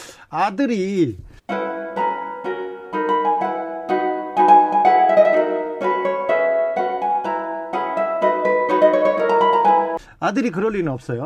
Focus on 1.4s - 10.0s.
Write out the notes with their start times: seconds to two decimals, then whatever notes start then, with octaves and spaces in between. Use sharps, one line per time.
1.49 C#4 E4 B4 F#5
1.96 C#4 G#4 B4 A#5
2.44 C#4 F#4 A#4
2.93 D#4 A#4 B5
3.09 B5
3.25 G#5
3.41 E4 B4 F#5
3.89 D#4 F#4 B4 F#5
4.37 D#4 F#4 B4 G#5
4.48 G#5
4.72 G#5
4.85 E4 G#4 B4 F#5
5.09 E5
5.17 D#5
5.25 E5
5.33 D#4 F#4 A#4
5.81 C#4 F#4 B4 C#5
6.05 C#5
6.29 C#4 G#4 B4 E5
6.76 C#4 F#4 B4 F#5
7.02 G#5
7.24 E4 B4 A#5
7.73 C#4 E4 G#4 B4 F#5
7.97 E5
8.21 D#4 F#4 B4 D#5
8.45 B4
8.69 D#4 F#4 B4 C#5
8.82 D#5
8.93 C#5
9.05 C#5
9.17 E4 A#4 D#5
9.29 A#5
9.41 B5
9.53 A#5
9.65 E4 B4 G#5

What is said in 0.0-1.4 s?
아들이